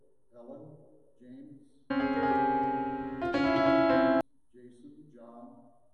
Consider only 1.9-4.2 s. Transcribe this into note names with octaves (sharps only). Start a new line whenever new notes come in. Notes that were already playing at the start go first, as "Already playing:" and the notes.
Already playing: C4 C#4
G#4
A#4
G#4
G4
F4
C#4
E4
E4
C#4
C4